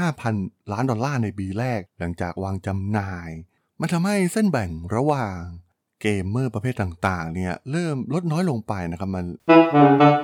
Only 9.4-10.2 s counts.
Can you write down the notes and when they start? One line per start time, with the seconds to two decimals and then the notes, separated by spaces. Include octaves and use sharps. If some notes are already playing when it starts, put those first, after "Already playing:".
9.49 E3
9.73 D3
9.82 C#3
9.99 D3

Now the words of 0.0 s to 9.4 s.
5,000 ล้านดอลลาร์ในปีแรก หลังจากวางจำหน่าย มันทำให้เส้นแบ่งระหว่างเกมเมอร์ประเภทต่างๆเนี่ยเริ่มลดน้อยลงไปนะครับมัน